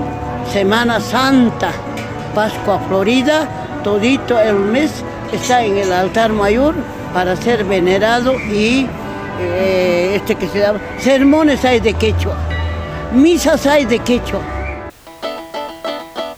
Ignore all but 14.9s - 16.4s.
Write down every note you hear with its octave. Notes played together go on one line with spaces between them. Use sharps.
E3
B3 D4 A4 E5
E3
B3 D4 A4 E5
E3
B3 D4 A4 E5
E3
B3 D4 A4 E5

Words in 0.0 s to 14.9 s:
Semana Santa, Pascua Florida, todito el mes está en el altar mayor para ser venerado y eh, este que se llama sermones hay de quechua, misas hay de quechua